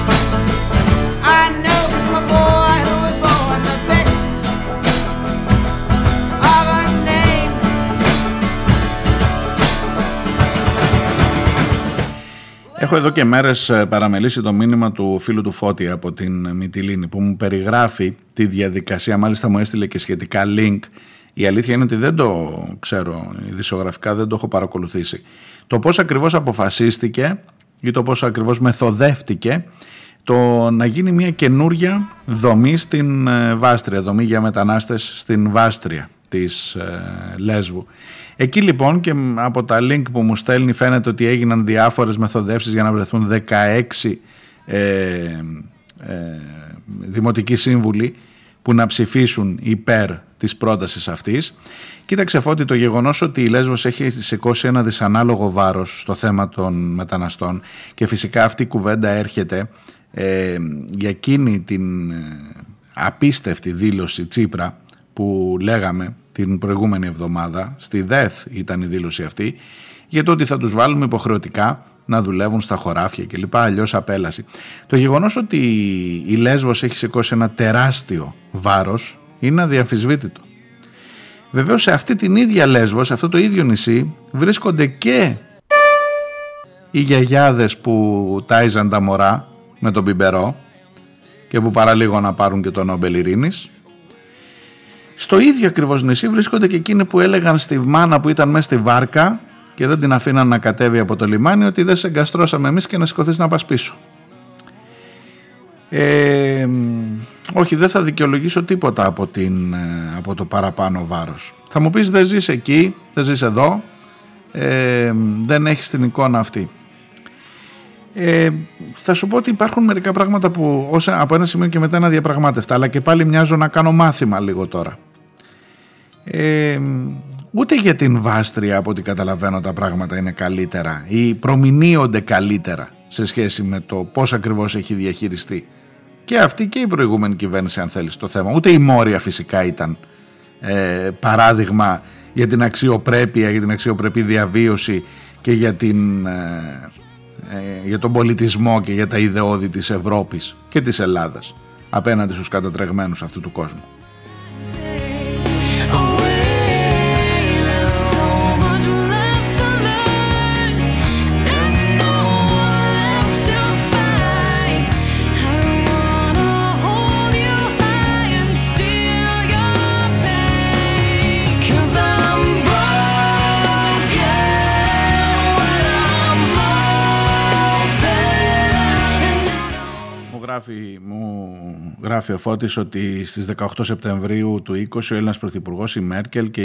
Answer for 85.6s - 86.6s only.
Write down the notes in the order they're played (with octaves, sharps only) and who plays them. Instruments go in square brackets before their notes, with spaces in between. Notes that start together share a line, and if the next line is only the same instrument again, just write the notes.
[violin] D5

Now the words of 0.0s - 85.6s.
Έχω εδώ και μέρες ε, παραμελήσει το μήνυμα του φίλου του Φώτη από την Μυτιλίνη που μου περιγράφει τη διαδικασία, μάλιστα μου έστειλε και σχετικά link. Η αλήθεια είναι ότι δεν το ξέρω, ειδησιογραφικά δεν το έχω παρακολουθήσει. Το πώς ακριβώς αποφασίστηκε ή το πώς ακριβώς μεθοδεύτηκε το να γίνει μια καινούρια δομή στην ε, Βάστρια, δομή για μετανάστες στην Βάστρια της ε, Λέσβου. Εκεί λοιπόν και από τα link που μου στέλνει φαίνεται ότι έγιναν διάφορες μεθοδεύσεις για να βρεθούν 16 ε, ε, δημοτικοί σύμβουλοι που να ψηφίσουν υπέρ της πρότασης αυτής. Κοίταξε Φώτη το γεγονός ότι η Λέσβος έχει σηκώσει ένα δυσανάλογο βάρος στο θέμα των μεταναστών και φυσικά αυτή η κουβέντα έρχεται ε, για εκείνη την ε, απίστευτη δήλωση Τσίπρα που λέγαμε την προηγούμενη εβδομάδα, στη ΔΕΘ ήταν η δήλωση αυτή, για το ότι θα τους βάλουμε υποχρεωτικά να δουλεύουν στα χωράφια κλπ. Αλλιώς απέλαση. Το γεγονός ότι η Λέσβος έχει σηκώσει ένα τεράστιο βάρος είναι αδιαφυσβήτητο. Βεβαίως σε αυτή την ίδια Λέσβο, σε αυτό το ίδιο νησί, βρίσκονται και